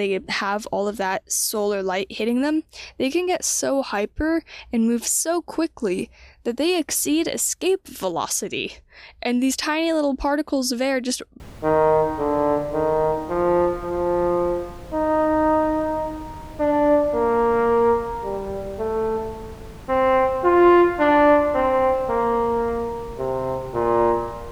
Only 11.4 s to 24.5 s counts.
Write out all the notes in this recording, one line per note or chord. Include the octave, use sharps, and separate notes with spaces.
D#3
D3
D#3
F3
F3
D#4
D4
A#3
G3
A3
C4
F4
D4
C4
A#3
C3
A#2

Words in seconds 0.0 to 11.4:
they have all of that solar light hitting them, they can get so hyper and move so quickly that they exceed escape velocity. And these tiny little particles of air just